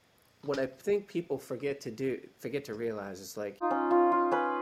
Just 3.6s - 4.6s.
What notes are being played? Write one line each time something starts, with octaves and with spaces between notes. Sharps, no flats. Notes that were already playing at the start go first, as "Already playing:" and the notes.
Already playing: D#4 F4
C#4
F4
F4
C#4 B4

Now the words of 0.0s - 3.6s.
what I think people forget to do, forget to realize is like